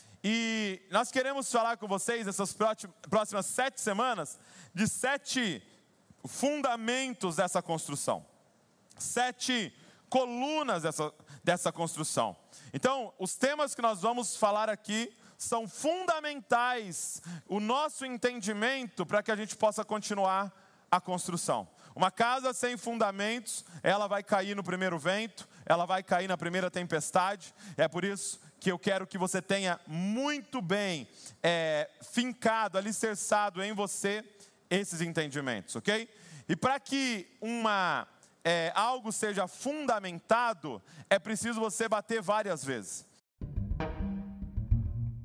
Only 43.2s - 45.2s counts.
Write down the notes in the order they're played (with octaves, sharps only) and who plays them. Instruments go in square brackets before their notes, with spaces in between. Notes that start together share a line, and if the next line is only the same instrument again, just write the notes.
[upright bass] D3
G2
D3
D#3
D3
G3
D#3
A2
A#2
A#2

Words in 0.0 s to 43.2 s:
E nós queremos falar com vocês essas próximas sete semanas de sete fundamentos dessa construção, sete colunas dessa, dessa construção. Então, os temas que nós vamos falar aqui são fundamentais, o nosso entendimento para que a gente possa continuar a construção. Uma casa sem fundamentos, ela vai cair no primeiro vento, ela vai cair na primeira tempestade. É por isso que eu quero que você tenha muito bem é, fincado, alicerçado em você esses entendimentos, ok? E para que uma é, algo seja fundamentado, é preciso você bater várias vezes.